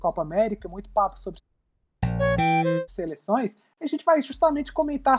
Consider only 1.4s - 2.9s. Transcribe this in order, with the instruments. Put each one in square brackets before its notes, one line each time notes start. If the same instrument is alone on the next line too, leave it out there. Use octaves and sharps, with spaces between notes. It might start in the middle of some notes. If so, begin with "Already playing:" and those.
[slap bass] A#1
[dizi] C#5
[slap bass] E3 [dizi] G5
[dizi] C5